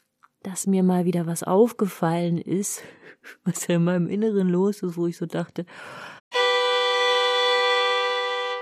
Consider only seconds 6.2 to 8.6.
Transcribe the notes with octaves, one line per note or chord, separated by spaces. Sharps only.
G4 B4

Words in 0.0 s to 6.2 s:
dass mir mal wieder was aufgefallen ist, was ja in meinem Inneren los ist, wo ich so dachte,